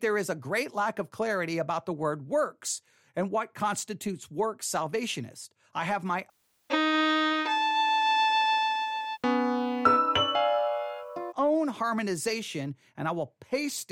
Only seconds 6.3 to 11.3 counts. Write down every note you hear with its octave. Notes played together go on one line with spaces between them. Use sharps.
D#4
A5
B3 C#4
D#4 B4 E6
C#5 D5 F#7
F5 G#5
F4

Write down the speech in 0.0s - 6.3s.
there is a great lack of clarity about the word works and what constitutes works salvationist. I have my